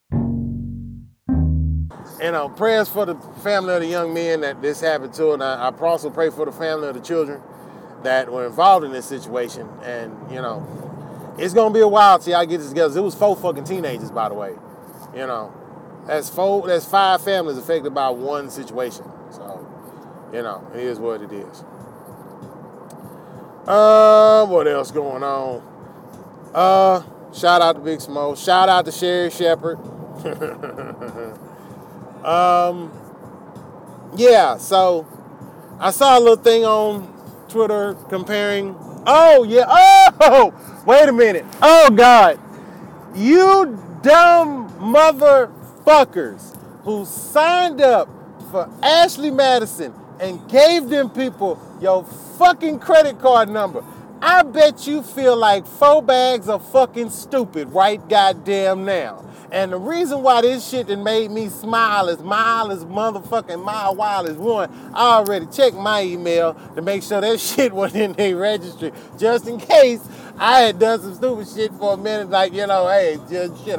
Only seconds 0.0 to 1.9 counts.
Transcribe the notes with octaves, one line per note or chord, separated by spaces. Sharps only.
F#1 A#2 C#3
D#2 C4